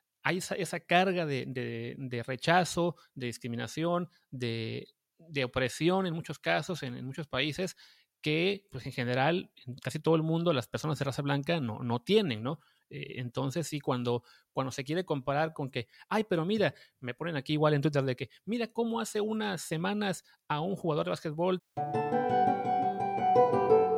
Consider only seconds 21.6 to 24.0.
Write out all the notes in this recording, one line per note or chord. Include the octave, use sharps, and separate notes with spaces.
D3
D3 A5
B3 G5
G3 F#5
C#4 G5
G3 F#5
G3
G3 G5
F#2 F#5
C#3 B4
F#2 G4
F#2 A4